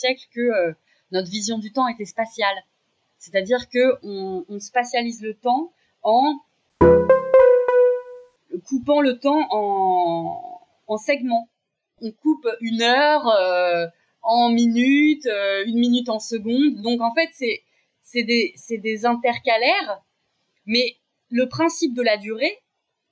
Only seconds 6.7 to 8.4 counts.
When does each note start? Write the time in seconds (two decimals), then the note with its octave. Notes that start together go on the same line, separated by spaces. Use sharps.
6.81 E2 C#3 F3 G#3 B4
7.09 C5
7.34 C5
7.39 B4
7.68 B4